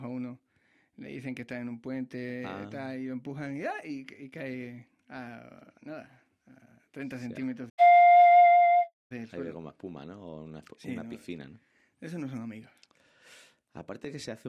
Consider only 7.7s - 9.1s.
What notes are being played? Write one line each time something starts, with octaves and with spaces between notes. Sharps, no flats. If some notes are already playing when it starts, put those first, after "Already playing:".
F5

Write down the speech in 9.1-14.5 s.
Ahí suelo. ve como espuma, ¿no? O una, Sí, una no. piscina, ¿no? Esos no son amigos. Aparte que se hace